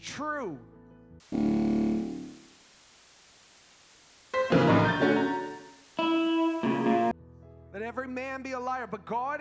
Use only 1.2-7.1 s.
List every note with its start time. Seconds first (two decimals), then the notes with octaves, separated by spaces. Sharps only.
1.32 D1
4.34 C5 B6
4.50 C#3 E3 A#3
4.67 A#1 A2 D#4 A#5
4.85 G6 A6
4.99 D3 A3 C#4 F#4
5.16 A#5
5.99 E4
6.63 A#2 C#3
6.86 A#2 A#3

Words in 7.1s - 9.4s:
Let every man be a liar, but God